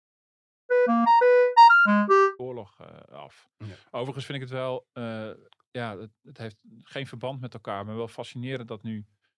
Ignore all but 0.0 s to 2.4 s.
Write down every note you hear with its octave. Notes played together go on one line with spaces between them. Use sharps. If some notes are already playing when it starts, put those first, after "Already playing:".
B4
A#3
A#5
B4
A#5
F6
G#3
G4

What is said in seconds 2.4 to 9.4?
oorlog eh, af. Ja. Overigens vind ik het wel, eh, ja, het, het heeft geen verband met elkaar, maar wel fascinerend dat nu